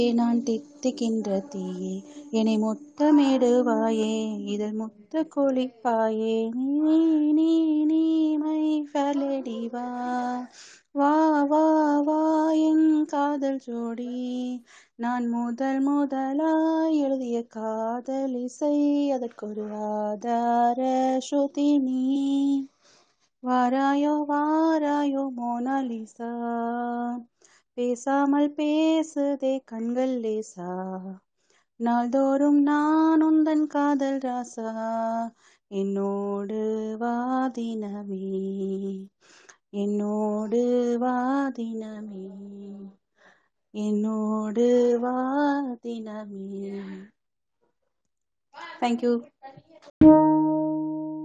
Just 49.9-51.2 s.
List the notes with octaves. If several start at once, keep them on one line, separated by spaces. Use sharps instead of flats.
D#4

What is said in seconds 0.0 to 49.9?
நான் தித்திக்கின்ற தீயே என்னை முத்தமிடுவாயே இதழ் முத்த குளிப்பாயே நீ நீ நீ மை ஃபலடி வா வா வா என் காதல் ஜோடி. நான் முதல் முதலாய் எழுதிய காதல் இசை அதற்கொரு ஆதார ஸ்ருதி நீ. வாராயோ வாராயோ மோனாலிசா. பேசாமல் பேசுதே கண்கள் லேசா. நாள்தோறும் நான் உந்தன் காதல் ராசா என்னோடு வாதினமே என்னோடு வாதினமே என்னோடு வாதினமே தேங்க்யூ